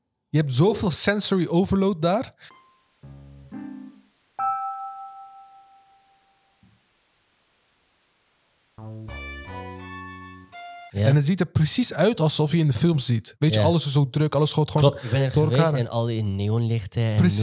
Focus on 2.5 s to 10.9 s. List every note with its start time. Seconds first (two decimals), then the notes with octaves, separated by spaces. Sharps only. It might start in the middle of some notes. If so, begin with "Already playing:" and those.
2.51 C6
3.03 C#2
3.52 G#3 C4 D4
4.39 G5 E6
8.78 A2
9.08 C#2 D5
9.47 F#2 B3 B5
9.77 A5 C#6
10.53 F5